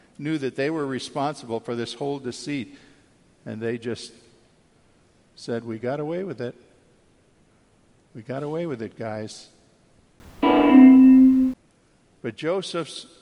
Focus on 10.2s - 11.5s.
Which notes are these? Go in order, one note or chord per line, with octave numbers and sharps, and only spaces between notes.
B3 C#4 D4 E4 A#4
C4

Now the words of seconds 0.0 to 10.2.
knew that they were responsible for this whole deceit, and they just said, We got away with it. We got away with it, guys.